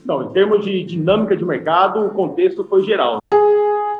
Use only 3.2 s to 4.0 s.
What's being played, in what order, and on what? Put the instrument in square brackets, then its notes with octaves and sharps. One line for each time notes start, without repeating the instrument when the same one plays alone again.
[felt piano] G#4